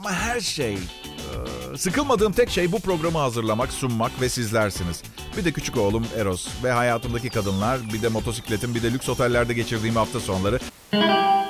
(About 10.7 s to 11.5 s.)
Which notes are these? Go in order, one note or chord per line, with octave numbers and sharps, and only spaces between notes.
G#3
E4
G4